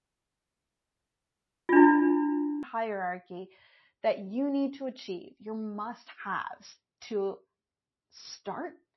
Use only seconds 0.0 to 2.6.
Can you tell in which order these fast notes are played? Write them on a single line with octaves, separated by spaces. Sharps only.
F4 D4 E4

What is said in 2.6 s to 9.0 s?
hierarchy that you need to achieve, your must haves to start